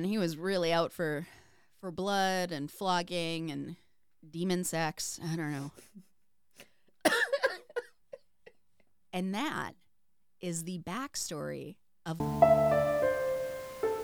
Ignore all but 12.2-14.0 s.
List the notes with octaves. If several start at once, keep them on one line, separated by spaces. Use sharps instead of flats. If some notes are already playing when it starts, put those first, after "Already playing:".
Already playing: D2 D3 A3
E5
D5
C5
A4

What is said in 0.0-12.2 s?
he was really out for for blood and flogging and demon sex. I don't know. and that is the backstory of